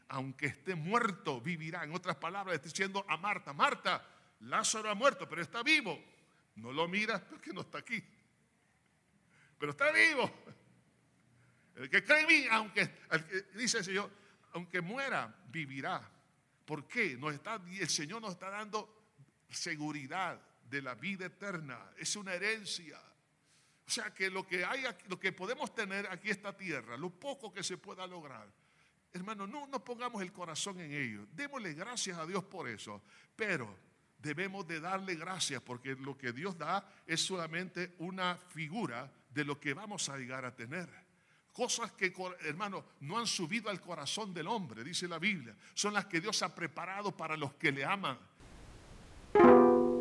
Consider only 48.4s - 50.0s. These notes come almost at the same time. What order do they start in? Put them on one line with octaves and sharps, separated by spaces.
G#4 F4 B3 G4